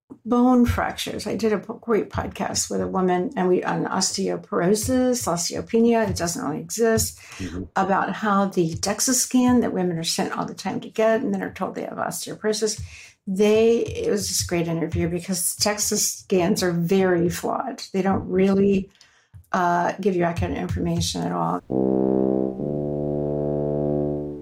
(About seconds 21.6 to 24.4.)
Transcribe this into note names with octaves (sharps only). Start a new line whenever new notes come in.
C2
D2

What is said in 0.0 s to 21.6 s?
bone fractures. I did a great podcast with a woman and we on osteoporosis, osteopenia, it doesn't really exist, mm-hmm. about how the DEXA scan that women are sent all the time to get and then are told they have osteoporosis. They it was just a great interview because DEXA scans are very flawed. They don't really uh, give you accurate information at all.